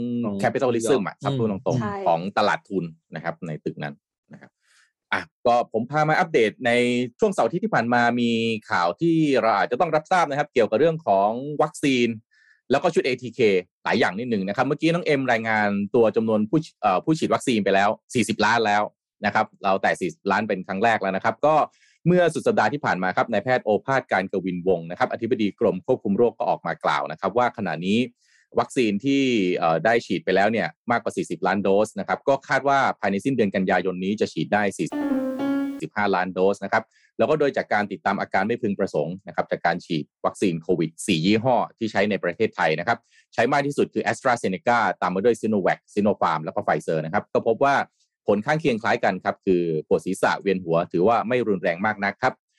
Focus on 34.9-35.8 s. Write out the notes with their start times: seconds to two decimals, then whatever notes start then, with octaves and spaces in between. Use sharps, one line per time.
34.92 D4
35.01 C#4
35.10 C4
35.39 C#4